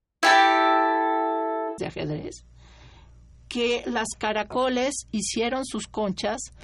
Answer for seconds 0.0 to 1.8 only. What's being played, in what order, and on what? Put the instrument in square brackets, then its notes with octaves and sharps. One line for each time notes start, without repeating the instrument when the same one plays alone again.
[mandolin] E4 G4 A4